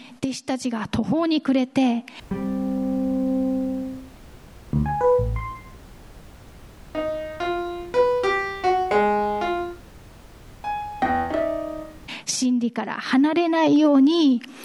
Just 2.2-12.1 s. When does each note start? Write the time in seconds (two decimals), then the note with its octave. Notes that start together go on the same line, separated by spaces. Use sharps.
2.31 G3 C4
4.73 D2
4.86 G#5
5.01 B4
5.18 A1
5.36 C6
6.95 D#4
7.40 F4
7.94 B4
8.23 G4
8.64 F#4
8.91 G#3
9.41 F4
10.64 G#5
11.02 E2 G5 A#6
11.30 C#4 D#4 D5 E5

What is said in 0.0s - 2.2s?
弟子たちが途方に暮れて